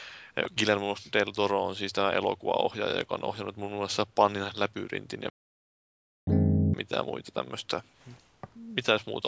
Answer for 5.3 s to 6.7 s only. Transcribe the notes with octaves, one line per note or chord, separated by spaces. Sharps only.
F#2 D#3 G#3 C4